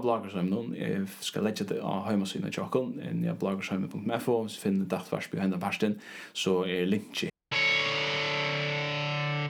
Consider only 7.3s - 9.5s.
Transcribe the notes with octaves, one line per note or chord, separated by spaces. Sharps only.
D3 C#5